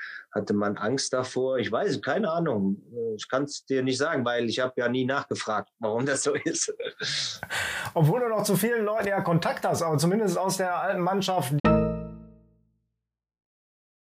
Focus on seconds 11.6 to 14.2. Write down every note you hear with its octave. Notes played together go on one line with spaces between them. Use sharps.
A#1 E3 A3 A#4 D#5 E6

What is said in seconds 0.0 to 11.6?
hatte man Angst davor? Ich weiß, keine Ahnung. Ich kann es dir nicht sagen, weil ich habe ja nie nachgefragt, warum das so ist. Obwohl du noch zu vielen Leuten ja Kontakt hast, aber zumindest aus der alten Mannschaft.